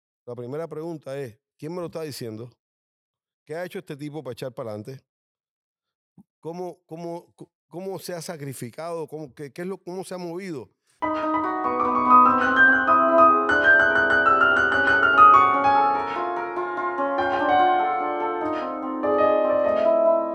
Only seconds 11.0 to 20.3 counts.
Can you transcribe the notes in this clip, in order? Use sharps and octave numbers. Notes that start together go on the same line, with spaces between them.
D#4 B5
D#4
B5
F#4
B3 C#6
D6
B3
C#6
B3
D#6
C4 E6
F#6
C4
G6
C4
F#6
E4 D#6
E4
D#6
G#4
D4 F#6
G6
D4
F#6
A#4
F#6
A#4 F#6
E6
G4
F6
G4 F#6
C#4 F#6
F#6
A4
F6
C#4 D#6
F#4 C#6
C#4
G#5
A4
A#4
F4
A#4
F4
F4
C#4
F4 G5
G5
D4
F#5
F4
A4
D4
A4
D#4
C4
C4
G#4 D5
D#5
G#4
C4
D5
A3 D#5
E4
E4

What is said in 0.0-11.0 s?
la primera pregunta es, ¿quién me lo está diciendo? ¿Qué ha hecho este tipo para echar para adelante? ¿Cómo, cómo, cómo se ha sacrificado? ¿Cómo, qué, qué es lo, ¿Cómo se ha movido